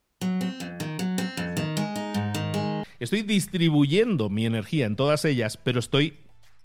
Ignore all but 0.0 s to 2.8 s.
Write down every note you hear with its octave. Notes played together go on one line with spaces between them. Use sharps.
F#3
C4
F2
D#3
F#3
C4
F2
D#3
G#3
D#4
G#2
D#3
G#3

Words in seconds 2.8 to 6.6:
estoy distribuyendo mi energía en todas ellas, pero estoy